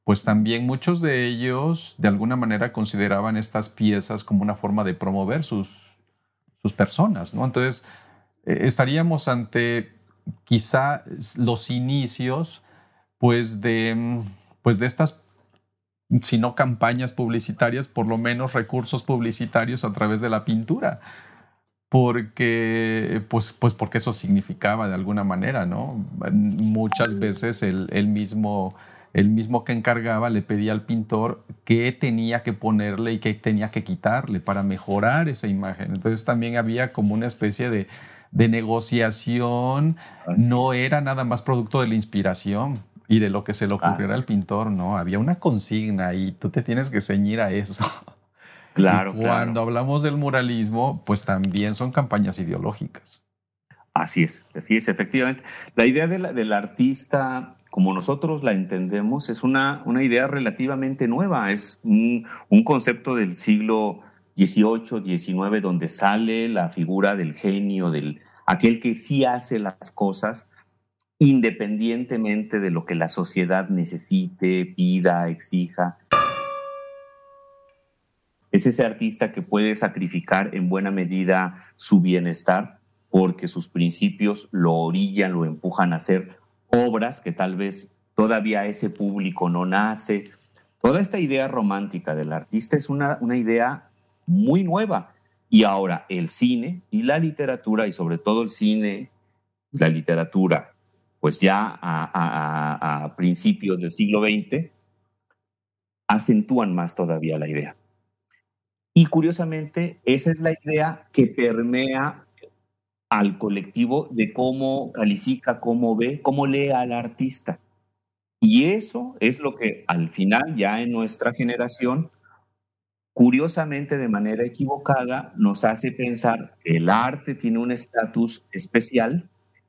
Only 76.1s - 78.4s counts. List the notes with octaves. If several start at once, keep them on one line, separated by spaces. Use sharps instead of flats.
C#5 D6